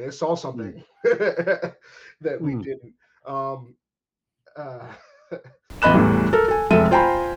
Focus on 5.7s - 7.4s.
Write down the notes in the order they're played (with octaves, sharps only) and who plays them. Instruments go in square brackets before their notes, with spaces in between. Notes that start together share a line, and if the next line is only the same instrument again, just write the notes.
[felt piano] A1 E2 D#5 B5 F#6 E7
E2 A2 E3 G3
A4 A#4
A4 G#5
F1 G#3 A4 E5 D#7
F4 C5 G5 G#5 A#5 B5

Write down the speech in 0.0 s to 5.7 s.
They saw something that we Mm. didn't. Um, uh,